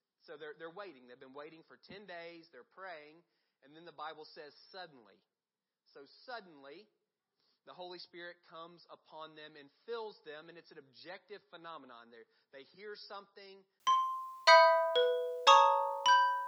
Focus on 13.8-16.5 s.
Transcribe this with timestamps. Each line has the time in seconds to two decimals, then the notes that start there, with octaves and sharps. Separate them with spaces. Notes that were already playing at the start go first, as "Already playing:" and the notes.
13.87 C6
14.47 E5 B5 D#6 G6 B6 C#7
14.96 B4
15.47 C#5 A5 A#5 C#6 D#6
16.06 B5 G6